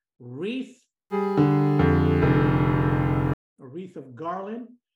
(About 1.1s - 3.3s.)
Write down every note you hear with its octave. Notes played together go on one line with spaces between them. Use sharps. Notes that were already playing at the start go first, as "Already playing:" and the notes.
Already playing: G3 G#4
D3
F2
F1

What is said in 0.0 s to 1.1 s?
wreath,